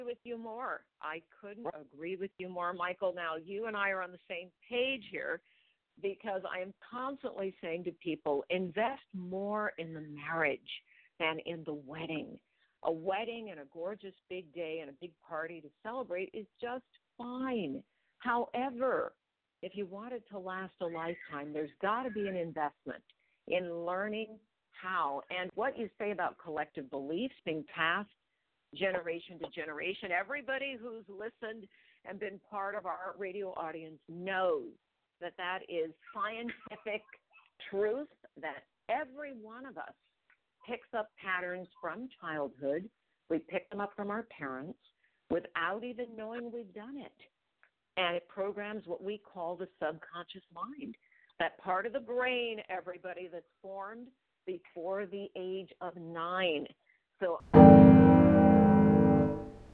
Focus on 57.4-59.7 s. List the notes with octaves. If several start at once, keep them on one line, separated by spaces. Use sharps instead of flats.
G#1 F2 A#4 D5 G5